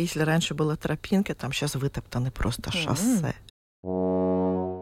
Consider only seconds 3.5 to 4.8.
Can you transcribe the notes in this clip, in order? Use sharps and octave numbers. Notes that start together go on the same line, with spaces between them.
F#2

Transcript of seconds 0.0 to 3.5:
Если раньше была тропинка, там сейчас вытоптаны просто шоссе.